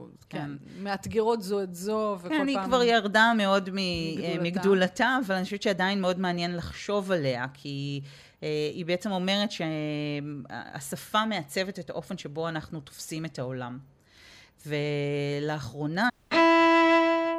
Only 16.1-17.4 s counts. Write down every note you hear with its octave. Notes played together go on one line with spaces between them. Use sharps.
E4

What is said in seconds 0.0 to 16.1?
כן. כן. מאתגרות זו את זו, וכל כן, פעם... היא כבר ירדה מאוד מגדולתה. אבל אני חושבת שעדיין מאוד מעניין לחשוב עליה, כי אה, היא בעצם אומרת שהשפה מעצבת את האופן שבו אנחנו תופסים את העולם. ולאחרונה,